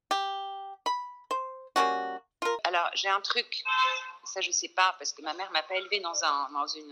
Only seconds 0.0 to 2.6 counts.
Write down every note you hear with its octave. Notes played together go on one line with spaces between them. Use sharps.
G4
B5
C5
G3 A#3 C#4 F#4
F4 A#4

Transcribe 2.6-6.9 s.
Alors, j'ai un truc, ça je sais pas, parce que ma mère m'a pas élevée dans, un, dans une.